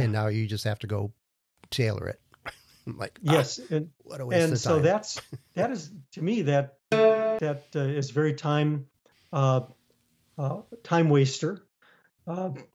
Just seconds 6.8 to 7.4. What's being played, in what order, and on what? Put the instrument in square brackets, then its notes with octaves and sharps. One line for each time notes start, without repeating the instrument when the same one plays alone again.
[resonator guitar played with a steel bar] A3